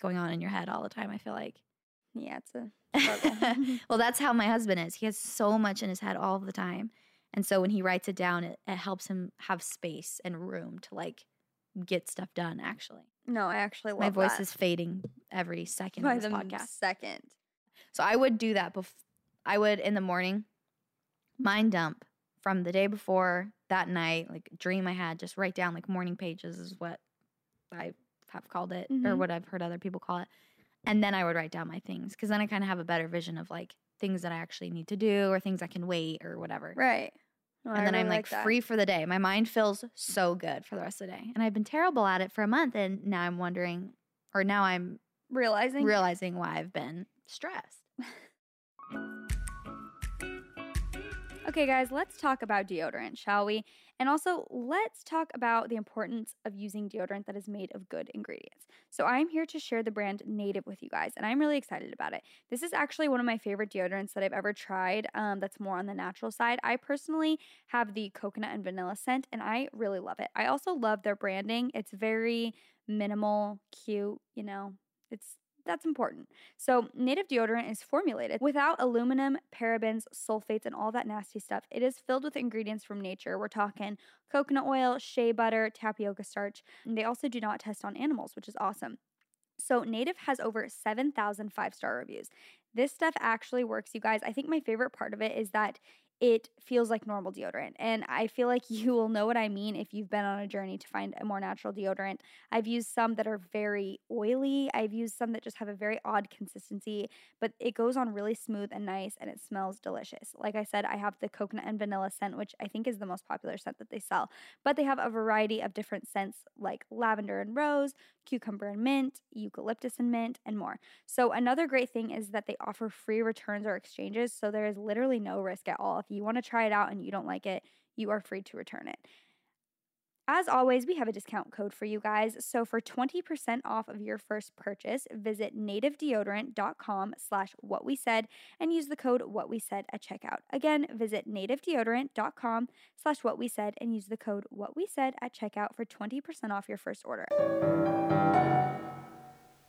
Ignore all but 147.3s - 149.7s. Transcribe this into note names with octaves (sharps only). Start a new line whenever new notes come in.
D5
A1 C#5
G2 E3 D5
A1 G5
G2 E3 G5
F#1 F#5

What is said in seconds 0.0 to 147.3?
going on in your head all the time. I feel like. Yeah, it's a well, that's how my husband is. He has so much in his head all the time. And so when he writes it down, it, it helps him have space and room to like get stuff done, actually. no, I actually love my voice that. is fading every second by of this the podcast. second. So I would do that. Bef- I would in the morning mind dump from the day before that night, like dream I had, just write down like morning pages is what I have called it or Mhm. what I've heard other people call it. And then I would write down my things because then I kind of have a better vision of like things that I actually need to do or things I can wait or whatever. Right. I and then really I'm like, that. free for the day. My mind feels so good for the rest of the day. And I've been terrible at it for a month. And now I'm wondering, or now I'm realizing. realizing why I've been stressed. Okay, guys, let's talk about deodorant, shall we? And also, let's talk about the importance of using deodorant that is made of good ingredients. So, I'm here to share the brand Native with you guys, and I'm really excited about it. This is actually one of my favorite deodorants that I've ever tried um, that's more on the natural side. I personally have the coconut and vanilla scent, and I really love it. I also love their branding, it's very minimal, cute, you know, it's that's important. So, native deodorant is formulated without aluminum, parabens, sulfates, and all that nasty stuff. It is filled with ingredients from nature. We're talking coconut oil, shea butter, tapioca starch. And they also do not test on animals, which is awesome. So, Native has over 7,000 five star reviews. This stuff actually works, you guys. I think my favorite part of it is that it feels like normal deodorant. And I feel like you will know what I mean if you've been on a journey to find a more natural deodorant. I've used some that are very oily, I've used some that just have a very odd consistency, but it goes on really smooth and nice and it smells delicious. Like I said, I have the coconut and vanilla scent, which I think is the most popular scent that they sell, but they have a variety of different scents like lavender and rose, cucumber and mint, eucalyptus and mint, and more. So, another great thing is that they offer free returns or exchanges. So, there is literally no risk at all. If you want to try it out and you don't like it, you are free to return it. As always, we have a discount code for you guys. So for 20% off of your first purchase, visit nativedeodorant.com slash what we said and use the code what we said at checkout. Again, visit nativedeodorant.com slash what we said and use the code what we said at checkout for 20% off your first order.